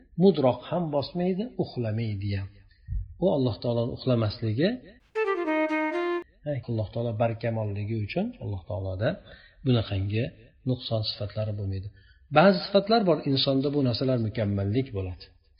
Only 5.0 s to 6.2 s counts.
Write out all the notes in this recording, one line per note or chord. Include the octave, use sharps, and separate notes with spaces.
A4
G4
F4
D#4
D#4
F4